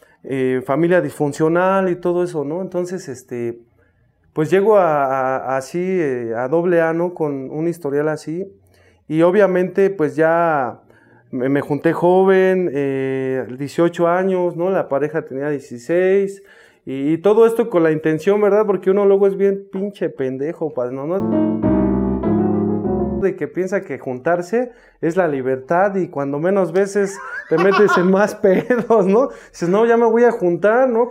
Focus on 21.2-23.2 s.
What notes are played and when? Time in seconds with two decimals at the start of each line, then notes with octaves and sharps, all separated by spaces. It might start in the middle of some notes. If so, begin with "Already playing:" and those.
Already playing: A2 F3 A3
21.32 D#4
21.62 C2 B2 G3 D#4
22.23 G#2 F3 G#3 E4
22.38 F#4
22.54 G4
22.69 G#4
22.84 C#2 B2 F#3 F#4
22.99 F4